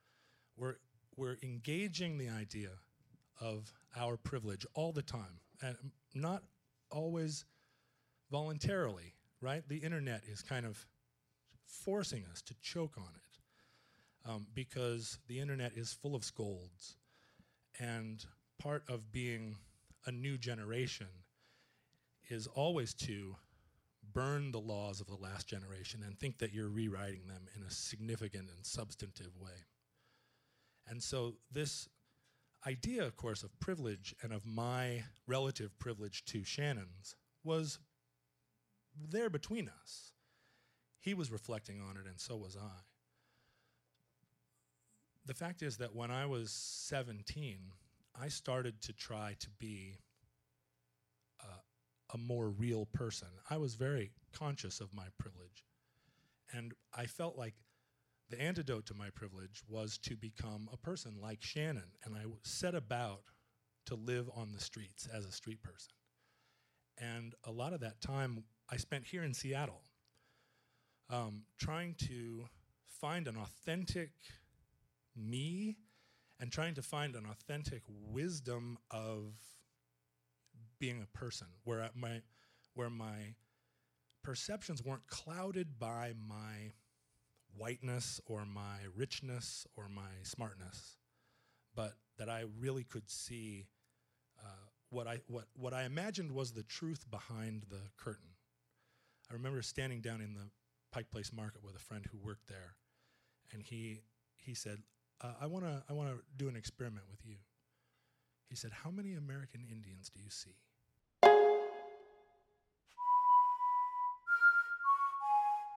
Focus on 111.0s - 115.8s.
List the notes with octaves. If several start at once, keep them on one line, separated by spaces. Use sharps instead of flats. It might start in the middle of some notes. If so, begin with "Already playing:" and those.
G#4 F5
B5
F6
C#6
G#5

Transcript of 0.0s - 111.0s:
we're we're engaging the idea of our privilege all the time, and not always voluntarily, right? The internet is kind of forcing us to choke on it um, because the internet is full of scolds. And part of being a new generation is always to burn the laws of the last generation and think that you're rewriting them in a significant and substantive way. And so this idea, of course, of privilege and of my relative privilege to Shannon's was there between us. He was reflecting on it, and so was I. The fact is that when I was 17, I started to try to be uh, a more real person. I was very conscious of my privilege. And I felt like the antidote to my privilege was to become a person like Shannon, and I set about to live on the streets as a street person. And a lot of that time I spent here in Seattle, um, trying to find an authentic me and trying to find an authentic wisdom of being a person, where my where my perceptions weren't clouded by my whiteness or my richness or my smartness, but that I really could see uh, what I what what I imagined was the truth behind the curtain. I remember standing down in the Pike Place Market with a friend who worked there, and he he said, uh, "I want to I want to do an experiment with you." He said, "How many American Indians do you see